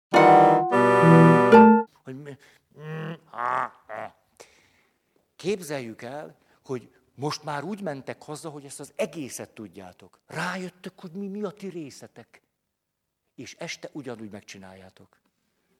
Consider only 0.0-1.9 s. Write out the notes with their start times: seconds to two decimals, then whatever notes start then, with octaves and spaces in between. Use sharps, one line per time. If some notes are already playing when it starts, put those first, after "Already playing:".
0.14 D#3 E3 G3 F4 F#5
0.72 B2 G3 B3
1.02 E3
1.52 A3 A#4 A5